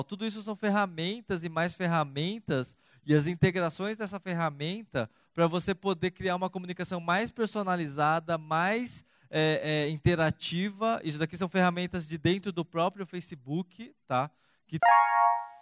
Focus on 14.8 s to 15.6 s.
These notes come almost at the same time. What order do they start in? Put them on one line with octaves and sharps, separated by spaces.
F5 A#5 G#5 C#6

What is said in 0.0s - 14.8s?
tudo isso são ferramentas e mais ferramentas e as integrações dessa ferramenta para você poder criar uma comunicação mais personalizada, mais é, é, interativa. Isso daqui são ferramentas de dentro do próprio Facebook, tá? Que